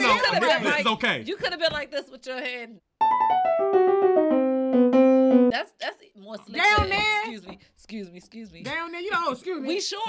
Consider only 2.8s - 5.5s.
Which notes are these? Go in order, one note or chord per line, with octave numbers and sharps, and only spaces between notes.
A5
B5
A5
F#5
E5
G4
F#4
G4
F#4
D#4
C4
B3
C4
B3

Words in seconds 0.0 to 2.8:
feel You could have Right. been This is okay. You could have been like this with your hand.